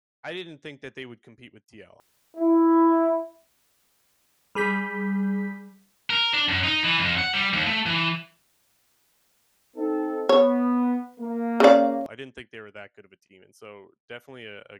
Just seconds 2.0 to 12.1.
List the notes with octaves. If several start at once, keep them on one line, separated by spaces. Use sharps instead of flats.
E4
G3 G#4 G6 B6
A#4
D4
F#2
D#4
E3
F2
F#5
G3
D#2
A3
E3
C4 D#4 A4
B3 C#5
A#3
C#3 D5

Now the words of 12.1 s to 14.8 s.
I didn't think they were that good of a team, and so definitely a, a